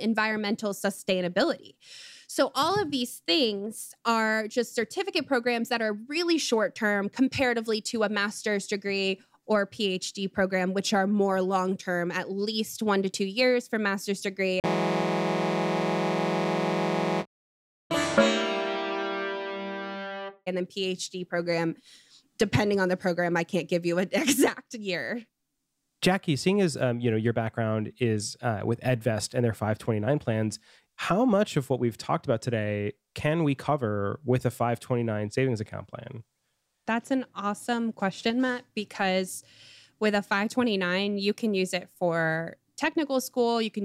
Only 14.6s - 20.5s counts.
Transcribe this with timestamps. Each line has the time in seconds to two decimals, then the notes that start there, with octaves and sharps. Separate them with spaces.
14.64 E3 F#3 G#3
17.91 F2 D#3 D4 E4
18.17 G3 A3 A#3 E4 C#5 F6